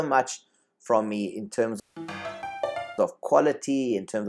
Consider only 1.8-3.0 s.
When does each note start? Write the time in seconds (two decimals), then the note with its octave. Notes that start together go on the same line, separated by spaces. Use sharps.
1.96 E3
2.08 G1
2.25 E5
2.43 G5
2.63 D5
2.76 F5